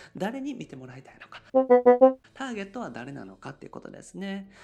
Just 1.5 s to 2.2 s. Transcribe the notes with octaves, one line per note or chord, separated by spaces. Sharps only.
C4
B3
B3
C4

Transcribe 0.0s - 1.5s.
誰に見てもらいたいのか。